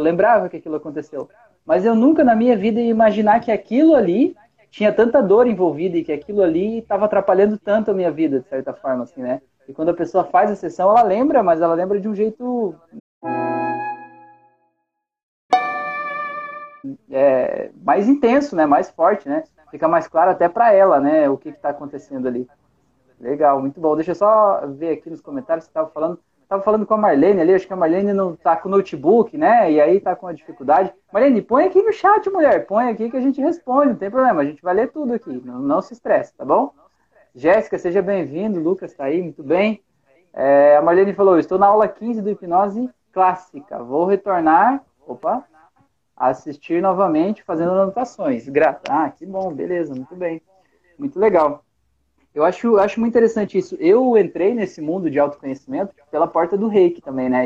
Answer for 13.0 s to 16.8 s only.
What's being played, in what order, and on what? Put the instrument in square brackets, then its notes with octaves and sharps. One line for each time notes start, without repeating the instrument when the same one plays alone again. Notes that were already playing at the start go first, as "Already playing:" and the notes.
[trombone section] B2 C4 E4 [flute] G#5
[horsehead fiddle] D5 [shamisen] F#5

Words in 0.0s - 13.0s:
lembrava que aquilo aconteceu, mas eu nunca na minha vida ia imaginar que aquilo ali tinha tanta dor envolvida e que aquilo ali estava atrapalhando tanto a minha vida, de certa forma, assim, né? E quando a pessoa faz a sessão, ela lembra, mas ela lembra de um jeito